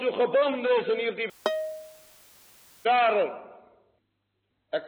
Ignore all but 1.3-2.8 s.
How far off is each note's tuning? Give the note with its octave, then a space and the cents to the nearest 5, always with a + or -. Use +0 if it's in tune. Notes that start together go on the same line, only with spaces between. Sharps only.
D#5 +10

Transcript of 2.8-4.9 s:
wêreld. Ek